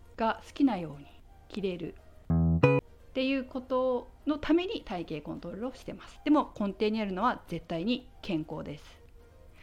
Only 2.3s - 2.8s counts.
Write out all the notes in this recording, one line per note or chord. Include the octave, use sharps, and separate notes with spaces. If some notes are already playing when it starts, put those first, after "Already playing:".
Already playing: E2
C#3 B4